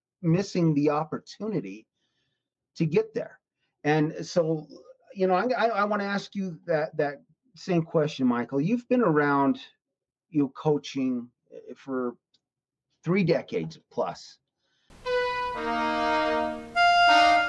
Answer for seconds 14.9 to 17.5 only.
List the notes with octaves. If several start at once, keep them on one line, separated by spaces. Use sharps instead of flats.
B4
A#3 D#4
F5
D4 D#4